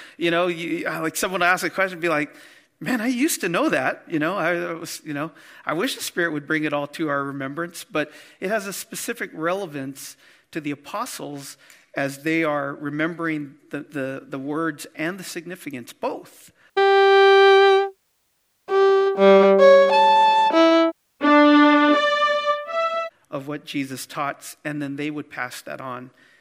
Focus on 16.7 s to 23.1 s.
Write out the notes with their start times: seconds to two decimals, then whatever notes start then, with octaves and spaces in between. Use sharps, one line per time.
16.77 G4
18.70 G4
19.18 G3
19.60 C#5
19.92 A5
20.54 E4
21.23 D4
21.94 D5
22.70 E5